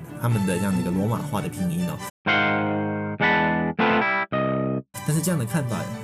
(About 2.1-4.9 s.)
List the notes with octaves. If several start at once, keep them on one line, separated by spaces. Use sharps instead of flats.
G#2 D#3 C5 F5 F#5 C6
E2 G#3 D4 F#5 A5 B5
A3 B3 C4 F4 A4 B4
G3 E4
C2 D#5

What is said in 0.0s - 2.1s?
他们的这样的一个罗马化的拼音哦。